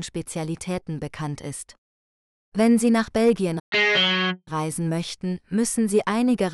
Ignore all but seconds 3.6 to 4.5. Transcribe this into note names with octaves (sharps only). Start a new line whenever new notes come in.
G#3
F#3